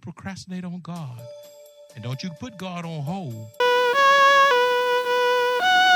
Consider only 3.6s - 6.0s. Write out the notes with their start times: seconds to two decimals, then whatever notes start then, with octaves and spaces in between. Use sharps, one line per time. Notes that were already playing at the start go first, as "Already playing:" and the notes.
Already playing: B4
3.96 C#5
4.52 B4
5.07 B4
5.62 F#5